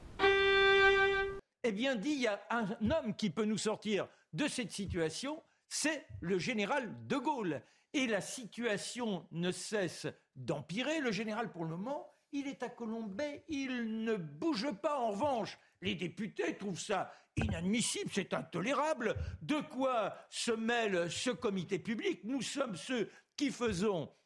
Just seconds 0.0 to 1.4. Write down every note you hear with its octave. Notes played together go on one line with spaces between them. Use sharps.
G4